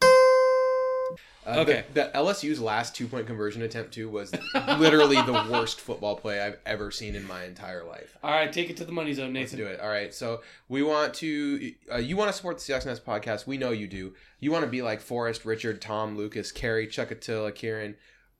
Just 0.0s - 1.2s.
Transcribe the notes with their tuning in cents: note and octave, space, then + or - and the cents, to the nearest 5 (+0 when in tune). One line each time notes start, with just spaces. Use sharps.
C5 -20